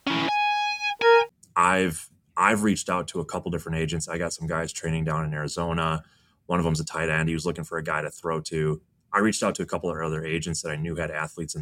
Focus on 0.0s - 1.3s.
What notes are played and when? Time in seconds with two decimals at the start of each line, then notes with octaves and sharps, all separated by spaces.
0.07 C#4 E4
0.29 G#5
1.02 A#4 G#5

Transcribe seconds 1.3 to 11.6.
I've I've reached out to a couple different agents. I got some guys training down in Arizona. One of them's a tight end. He was looking for a guy to throw to. I reached out to a couple of other agents that I knew had athletes in